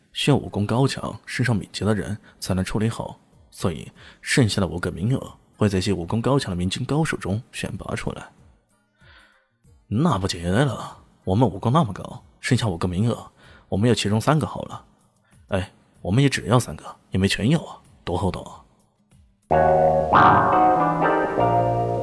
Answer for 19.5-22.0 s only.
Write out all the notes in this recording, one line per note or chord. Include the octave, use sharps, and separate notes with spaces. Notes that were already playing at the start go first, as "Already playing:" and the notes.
D#2 F#4 C#5
F#2 A#2 D3 D#3 G3
D#4 F#4 C5 F#5
E3 D4
D#4 G4 A4 A#4 C5 D5
A#1 D4 A#4 F5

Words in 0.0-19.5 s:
需要武功高强、身上敏捷的人才能处理好。所以，剩下的五个名额会在一些武功高强的明军高手中选拔出来。那不简单了？我们武功那么高，剩下五个名额，我们要其中三个好了。哎，我们也只要三个，也没全要啊，多厚道啊！